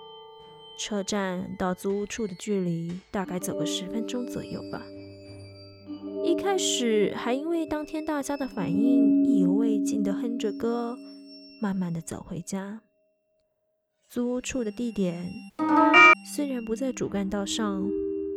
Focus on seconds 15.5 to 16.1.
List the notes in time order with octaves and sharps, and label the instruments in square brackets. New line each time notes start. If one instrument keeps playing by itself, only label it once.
[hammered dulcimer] D#4
D4
D#4
[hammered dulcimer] F4 [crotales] D#6 A#6 D7 F7